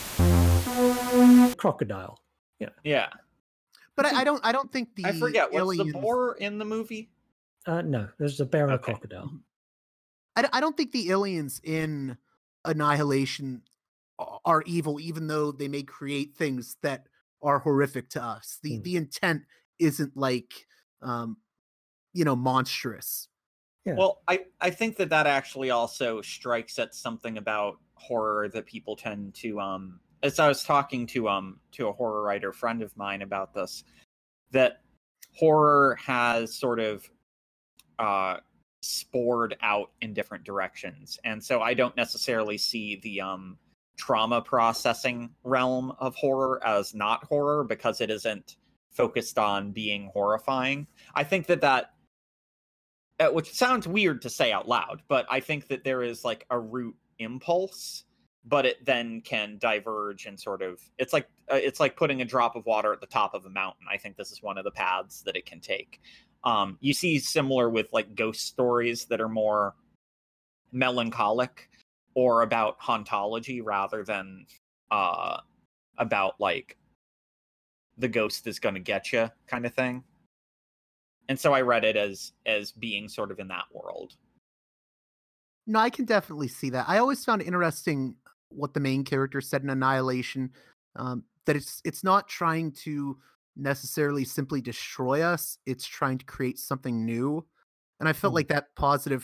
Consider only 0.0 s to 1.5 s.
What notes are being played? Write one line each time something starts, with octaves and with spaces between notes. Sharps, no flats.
F2
B3